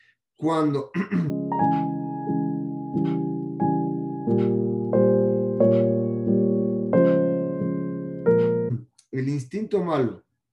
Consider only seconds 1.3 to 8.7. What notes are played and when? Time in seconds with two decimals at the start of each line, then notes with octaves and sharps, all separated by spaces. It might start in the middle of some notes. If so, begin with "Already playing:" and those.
Already playing: C#3 F3 G#3
1.52 A#5
1.59 C#3 E3 G#3 G#5
2.27 C#3 E3 G#3
2.94 C#3 E3 G3
3.60 C#3 E3 G3 G#5
4.27 A#2 G3
4.93 A#2 G3 C5
5.60 A#2 G3 C#5
6.26 A#2 G3
6.93 C#3 F3 G#3 C5
7.60 C#3 F3 G#3
8.26 A#2 F3 G#3 A#4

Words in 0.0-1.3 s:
Cuando